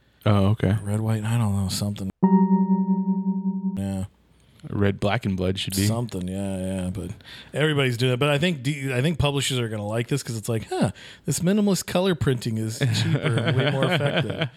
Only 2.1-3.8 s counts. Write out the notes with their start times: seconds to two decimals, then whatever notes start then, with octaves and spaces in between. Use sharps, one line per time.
2.23 F#3 G3 A#5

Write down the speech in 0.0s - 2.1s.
Oh, okay. Red, White, I don't know something.